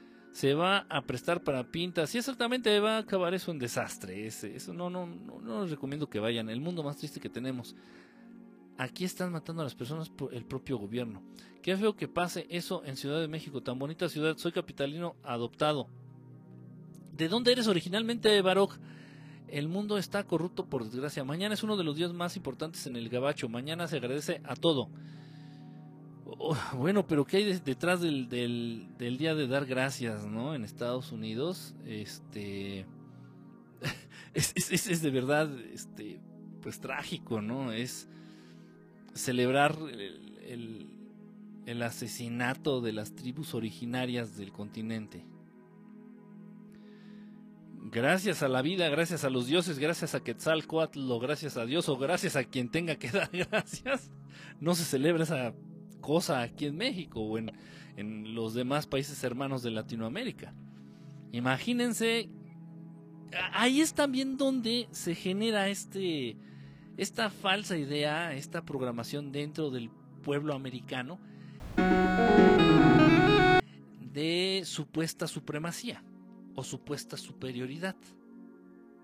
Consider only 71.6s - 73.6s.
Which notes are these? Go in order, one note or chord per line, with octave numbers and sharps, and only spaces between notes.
F#3 F#4
F#3
F#3
A#3
G#3
F#3
F#3
E3 G#4
D#3
C#3 F#4
B2
D#4
E4
F#4
G#4
F#4